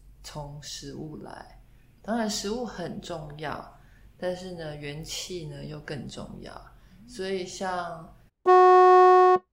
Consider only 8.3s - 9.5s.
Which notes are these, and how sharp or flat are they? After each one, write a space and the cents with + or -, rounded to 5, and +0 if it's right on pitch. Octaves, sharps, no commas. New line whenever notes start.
F#4 -15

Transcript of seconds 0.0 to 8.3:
从食物来。当然，食物很重要，但是呢，元气呢又更重要。所以，像